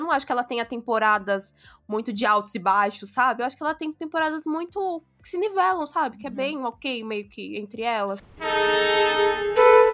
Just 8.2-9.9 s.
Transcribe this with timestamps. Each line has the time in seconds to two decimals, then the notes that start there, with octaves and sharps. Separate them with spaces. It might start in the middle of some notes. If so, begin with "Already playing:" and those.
8.43 D#4 G#4 A4
9.56 A4 B4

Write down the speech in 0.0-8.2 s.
Eu não acho que ela tenha temporadas muito de altos e baixos, sabe? Eu acho que ela tem temporadas muito que se nivelam, sabe? Que é uhum. bem ok, meio que entre elas.